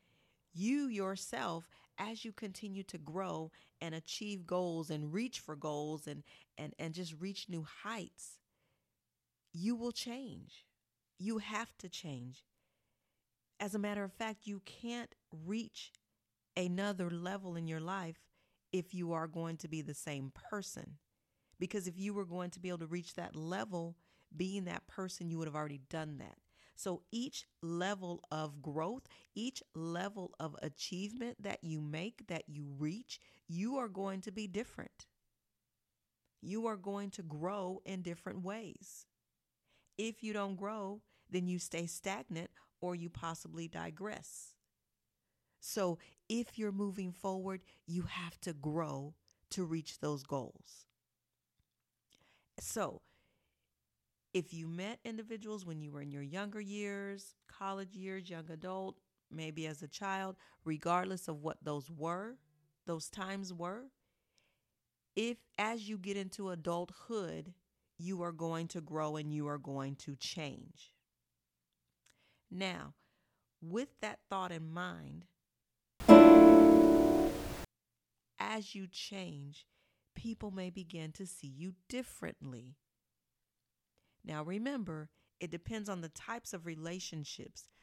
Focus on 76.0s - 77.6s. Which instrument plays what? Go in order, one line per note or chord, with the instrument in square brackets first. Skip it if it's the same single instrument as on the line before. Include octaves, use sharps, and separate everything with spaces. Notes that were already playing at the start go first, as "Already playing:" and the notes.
[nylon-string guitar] F#3 A3 A#3 D4 E4 F4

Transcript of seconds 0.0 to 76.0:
you yourself, as you continue to grow and achieve goals and reach for goals and, and, and just reach new heights, you will change you have to change. As a matter of fact, you can't reach another level in your life if you are going to be the same person. Because if you were going to be able to reach that level, being that person, you would have already done that. So each level of growth, each level of achievement that you make, that you reach, you are going to be different. You are going to grow in different ways. If you don't grow, then you stay stagnant or you possibly digress. So if you're moving forward, you have to grow to reach those goals. So if you met individuals when you were in your younger years, college years, young adult, maybe as a child, regardless of what those were, those times were, if as you get into adulthood, you are going to grow and you are going to change. Now, with that thought in mind,